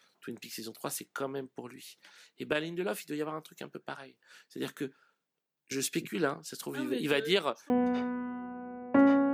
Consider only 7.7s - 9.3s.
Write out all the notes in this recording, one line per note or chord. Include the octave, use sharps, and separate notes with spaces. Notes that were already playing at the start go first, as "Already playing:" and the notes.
Already playing: B3
C#4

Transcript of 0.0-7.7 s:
Twin Peaks saison 3, c'est quand même pour lui. Et bah Lindelof, il doit y avoir un truc un peu pareil. C'est-à-dire que, je spécule, hein, ça se trouve, Non, il, va- il dire